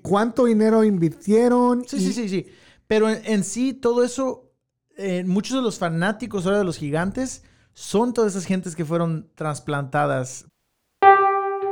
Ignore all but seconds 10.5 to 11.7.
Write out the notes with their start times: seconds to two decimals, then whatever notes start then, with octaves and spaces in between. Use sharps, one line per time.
11.03 G4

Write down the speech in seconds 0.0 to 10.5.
cuánto dinero invirtieron. Sí, y- sí, sí, sí. Pero en, en sí, todo eso, eh, muchos de los fanáticos ahora de los gigantes son todas esas gentes que fueron trasplantadas